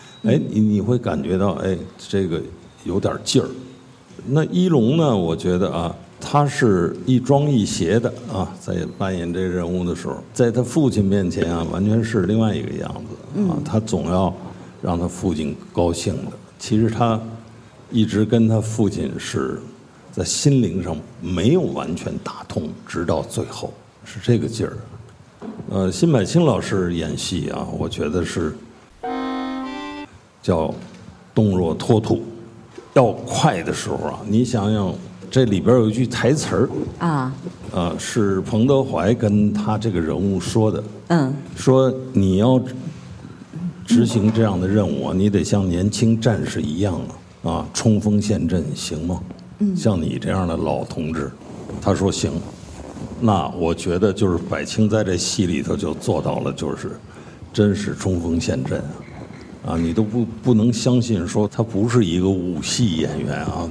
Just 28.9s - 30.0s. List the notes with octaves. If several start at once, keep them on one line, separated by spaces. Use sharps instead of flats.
C4 D#4 F4 A#4 F#5 G6
D4 G4 C6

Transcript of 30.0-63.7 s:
叫动若脱兔。要快的时候啊，你想想。这里边有一句台词儿啊，呃，是彭德怀跟他这个人物说的。嗯，说你要执行这样的任务啊，你得像年轻战士一样啊，啊，冲锋陷阵，行吗？嗯，像你这样的老同志，他说行。那我觉得就是柏青在这戏里头就做到了，就是真是冲锋陷阵。啊，你都不不能相信，说他不是一个武戏演员啊！